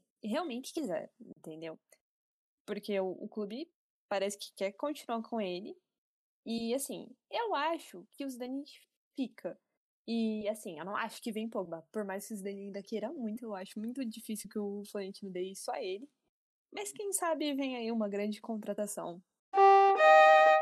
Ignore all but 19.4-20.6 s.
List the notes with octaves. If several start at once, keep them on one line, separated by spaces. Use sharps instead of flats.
G4
D#5 G5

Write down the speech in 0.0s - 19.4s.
realmente quiser, entendeu? Porque o, o clube parece que quer continuar com ele. E assim, eu acho que o Zidane fica. E assim, eu não acho que vem Pogba. Por mais que o Zidane ainda queira muito, eu acho muito difícil que o Florentino dê isso a ele. Mas quem sabe vem aí uma grande contratação.